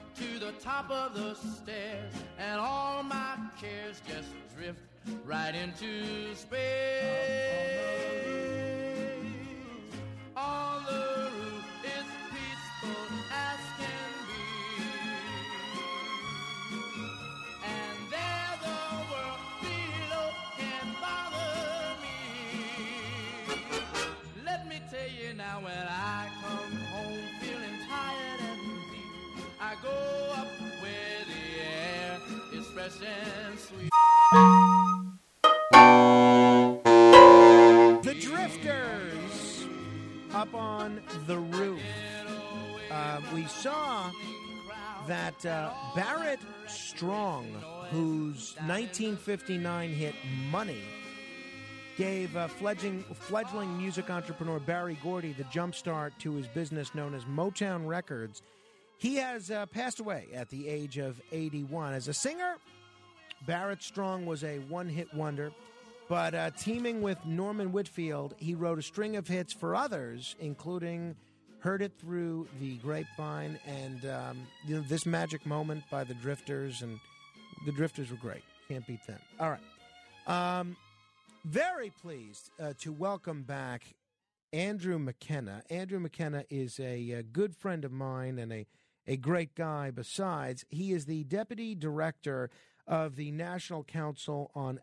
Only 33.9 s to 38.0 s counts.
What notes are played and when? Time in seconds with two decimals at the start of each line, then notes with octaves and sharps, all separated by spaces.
33.92 A#5 D#6
34.32 F#3 A#4 C#6
35.44 D#5
35.73 B2 D4 G5 C#6
36.85 A#2
37.13 C5 C#5 B5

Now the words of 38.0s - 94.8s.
The Drifters up on the roof. Uh, we saw that uh, Barrett Strong, whose 1959 hit Money gave uh, fledgling, fledgling music entrepreneur Berry Gordy the jumpstart to his business known as Motown Records. He has uh, passed away at the age of 81. As a singer, Barrett Strong was a one hit wonder, but uh, teaming with Norman Whitfield, he wrote a string of hits for others, including Heard It Through the Grapevine and um, you know, This Magic Moment by the Drifters. And the Drifters were great. Can't beat them. All right. Um, very pleased uh, to welcome back Andrew McKenna. Andrew McKenna is a, a good friend of mine and a, a great guy besides. He is the deputy director of the National Council on